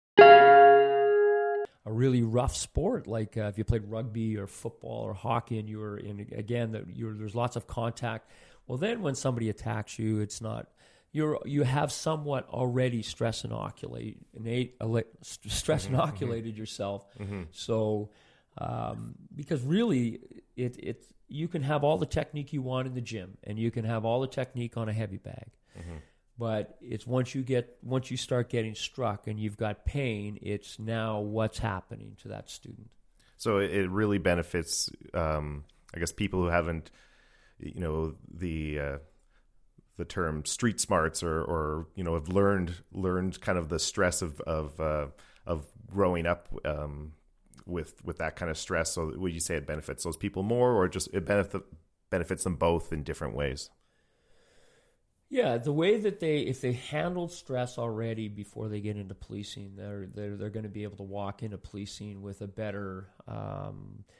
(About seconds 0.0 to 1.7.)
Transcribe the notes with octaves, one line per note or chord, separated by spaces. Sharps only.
G#4 F5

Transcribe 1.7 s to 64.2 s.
a really rough sport, like uh, if you played rugby or football or hockey, and you were in again that there's lots of contact. Well, then when somebody attacks you, it's not you're you have somewhat already stress inoculate innate stress mm-hmm, inoculated mm-hmm. yourself. Mm-hmm. So um, because really it it you can have all the technique you want in the gym, and you can have all the technique on a heavy bag. But it's once you get once you start getting struck and you've got pain it's now what's happening to that student. So it really benefits um, i guess people who haven't you know the uh, the term street smarts or or you know have learned learned kind of the stress of of uh, of growing up um, with with that kind of stress. So would you say it benefits those people more or just it benefit benefits them both in different ways Yeah, the way that they, if they handled stress already before they get into policing, they're they're, they're going to be able to walk into policing with a better um,